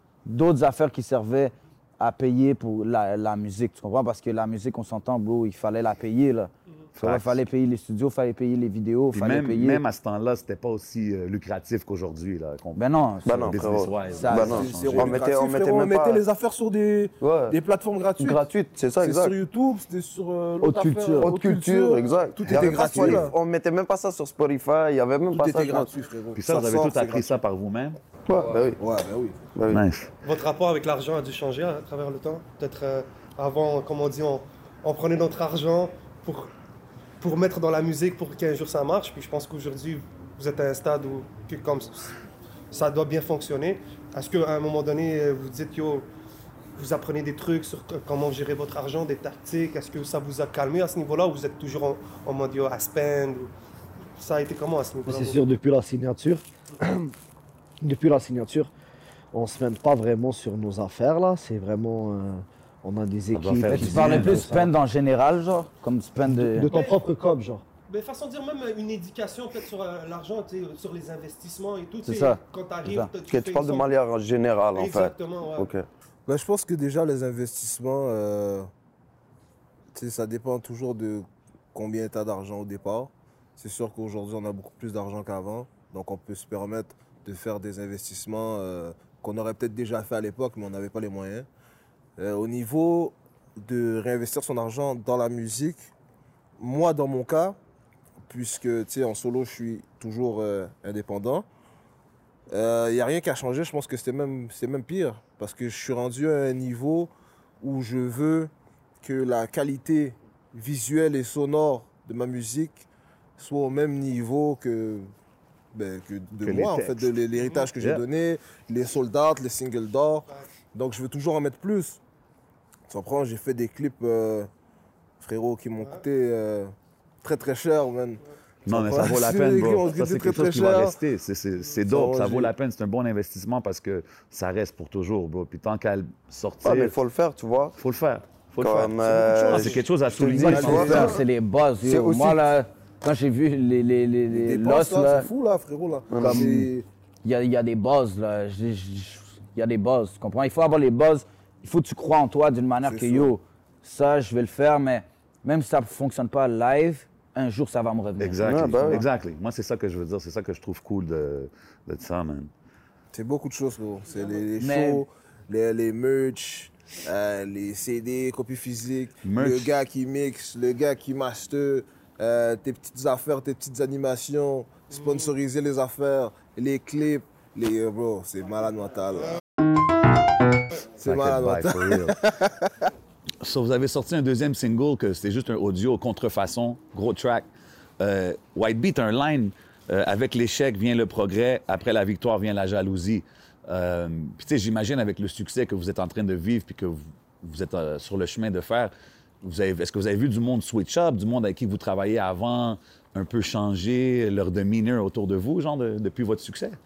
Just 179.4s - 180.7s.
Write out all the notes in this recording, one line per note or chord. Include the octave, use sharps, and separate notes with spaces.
D#3
C6
E4
B1
F5
G5
B2
C#7